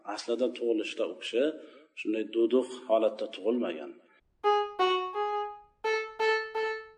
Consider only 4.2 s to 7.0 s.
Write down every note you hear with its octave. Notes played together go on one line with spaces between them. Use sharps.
G#4
F#4
G#4
A4
A4
A4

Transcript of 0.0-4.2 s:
Aslida tug'ilishda u kishi shunday duduq holatda tug'ilmagan.